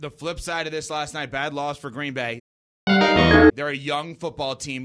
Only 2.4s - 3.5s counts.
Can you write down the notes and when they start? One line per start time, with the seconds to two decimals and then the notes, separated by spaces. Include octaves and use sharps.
2.87 G3 F5 F#5
3.01 D#4 A#4 F5
3.15 E2 D#5 C#6
3.31 D#4 A4 F5 G#6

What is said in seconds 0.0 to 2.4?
The flip side of this last night, bad loss for Green Bay.